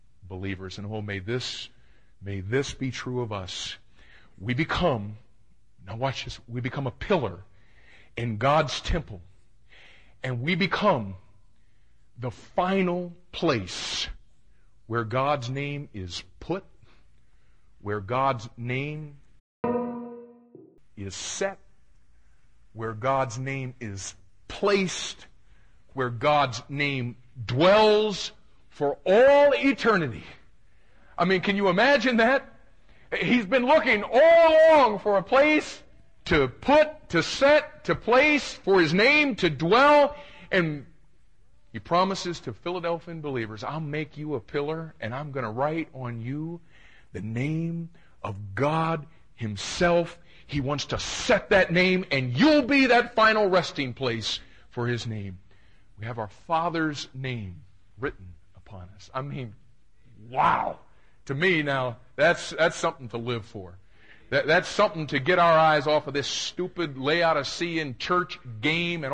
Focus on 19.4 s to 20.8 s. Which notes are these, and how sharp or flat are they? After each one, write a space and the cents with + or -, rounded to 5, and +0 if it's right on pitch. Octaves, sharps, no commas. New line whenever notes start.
A#3 +35 B4 +0 D#5 -20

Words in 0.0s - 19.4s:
believers. And oh, may this, may this be true of us. We become, now watch this, we become a pillar in God's temple. And we become the final place where God's name is put, where God's name